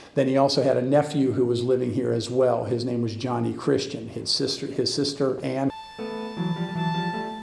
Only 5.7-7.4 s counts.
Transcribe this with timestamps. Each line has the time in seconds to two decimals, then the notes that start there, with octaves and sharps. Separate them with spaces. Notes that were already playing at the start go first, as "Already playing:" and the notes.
Already playing: A5
5.99 A3 B3
6.37 E3 F#3
6.56 F3 G3
6.68 G3
6.75 E3 F#3 A5
6.94 F3 G3
7.13 G3 A3